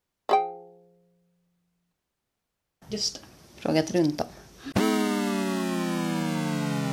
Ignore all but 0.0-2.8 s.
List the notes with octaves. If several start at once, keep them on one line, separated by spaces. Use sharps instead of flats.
F3 G#4 G5